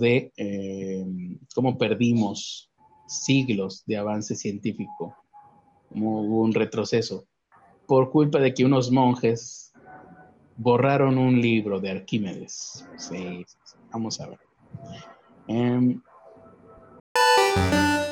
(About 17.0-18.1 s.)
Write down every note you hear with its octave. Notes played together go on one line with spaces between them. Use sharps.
B4 A5
G4
F#2
D4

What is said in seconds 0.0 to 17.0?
de eh, cómo perdimos siglos de avance científico, como hubo un retroceso, por culpa de que unos monjes borraron un libro de Arquímedes. Vamos a ver. Em,